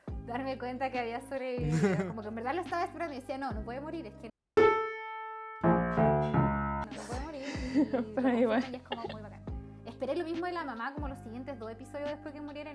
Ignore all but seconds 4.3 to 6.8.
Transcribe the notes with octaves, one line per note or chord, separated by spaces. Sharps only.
A4
A#1
D2
C#2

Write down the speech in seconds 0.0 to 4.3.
darme cuenta que había sobrevivido, como que en verdad lo estaba esperando y decía, no, no puede morir, es que